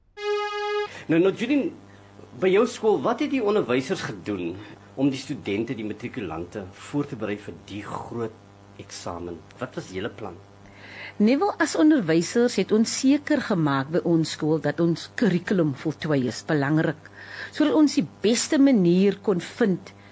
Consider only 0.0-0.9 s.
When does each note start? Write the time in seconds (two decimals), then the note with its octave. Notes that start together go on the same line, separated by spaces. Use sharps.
0.17 G#4